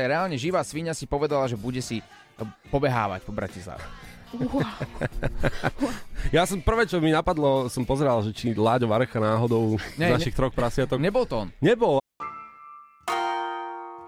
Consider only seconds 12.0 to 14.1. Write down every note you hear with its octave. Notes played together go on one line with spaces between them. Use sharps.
D6 E6 C7
F4 A#4 G5 C#6 D#6 C#7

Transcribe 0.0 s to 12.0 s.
reálne živá svinia si povedala, že bude si e, pobehávať po Bratislave. Wow. Ja som prvé, čo mi napadlo, som pozeral, že či Láďo Varecha náhodou z Ne, našich troch prasiatok... Nebol to on. Nebol